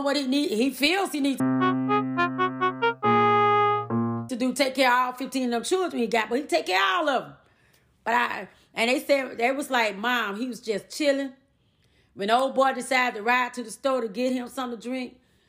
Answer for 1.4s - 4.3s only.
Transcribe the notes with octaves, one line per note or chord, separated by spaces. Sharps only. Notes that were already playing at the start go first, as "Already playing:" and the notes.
Already playing: C3
F#4
G#4
F4
F#4
F#4
A#4
A#2 G#4
A#2